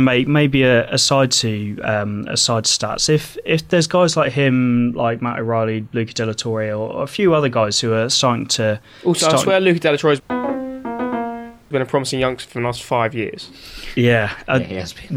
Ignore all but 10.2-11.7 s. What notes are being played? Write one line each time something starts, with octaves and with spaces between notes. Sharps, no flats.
B3
C#4
C4
A#3
B3
A#3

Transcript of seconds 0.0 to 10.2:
to make, maybe a, a side to um, a side stats. If if there's guys like him, like Matt O'Riley, Luca De La Torre, or a few other guys who are starting to Also, I swear Luca De La Torre has